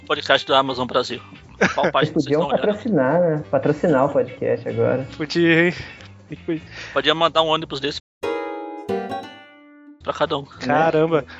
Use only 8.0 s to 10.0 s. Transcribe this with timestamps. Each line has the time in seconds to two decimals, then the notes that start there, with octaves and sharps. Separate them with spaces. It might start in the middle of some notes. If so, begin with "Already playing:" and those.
8.23 D#4 E4 G#4 A#4 B4 C#5
8.89 G3 A#3 B3 G4 B4
9.09 C#4 G5
9.23 D4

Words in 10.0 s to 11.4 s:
pra cada um. Caramba,